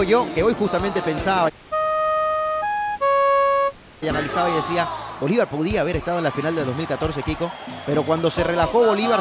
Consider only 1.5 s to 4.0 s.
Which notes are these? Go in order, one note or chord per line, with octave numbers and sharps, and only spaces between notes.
D#5
G#5
C#5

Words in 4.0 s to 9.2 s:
y analizaba y decía, Bolívar podía haber estado en la final del 2014, Kiko, pero cuando se relajó Bolívar,